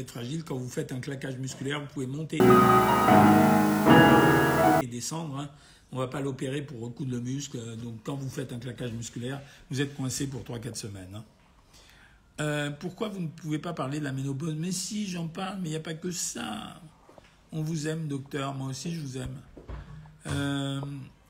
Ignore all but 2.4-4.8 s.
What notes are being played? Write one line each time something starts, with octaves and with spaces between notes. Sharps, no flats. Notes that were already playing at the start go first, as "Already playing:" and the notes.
Already playing: C#2 B2 F#3
D#6
D#6
A#5
A#1 G#2 D#3 F#5
E1 D#2 C#3 E3
E5
D#3 F#5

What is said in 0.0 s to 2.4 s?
êtes fragile, quand vous faites un claquage musculaire, vous pouvez monter